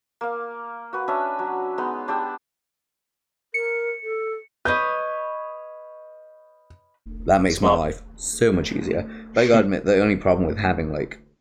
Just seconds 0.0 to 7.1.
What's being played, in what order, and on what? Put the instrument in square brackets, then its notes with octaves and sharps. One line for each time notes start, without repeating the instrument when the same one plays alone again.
[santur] A#3 F5
F#4 B4
C#4 D4 D#5 E5
F#3
G#3 B3 D#4
D4 G4 G5 E6
[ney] A#4 [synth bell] C#7
[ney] A4
[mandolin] B4 C#5 D#5 [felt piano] G6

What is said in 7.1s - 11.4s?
That makes Smart. my life so much easier. But I gotta admit, the only problem with having like